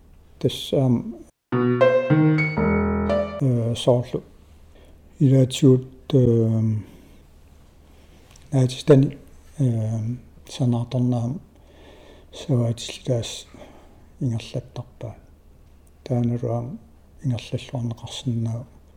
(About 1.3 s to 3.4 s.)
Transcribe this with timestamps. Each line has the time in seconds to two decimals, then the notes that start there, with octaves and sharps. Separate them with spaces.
1.52 B2
1.81 C5
2.10 D#3
2.38 C#7
2.57 E1
3.09 D5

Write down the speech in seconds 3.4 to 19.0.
соорлу илаатсуут аатистани санааторнаам саваатиллаас ингерлаттарпаа таанаруам ингерллуарнеқарсинаа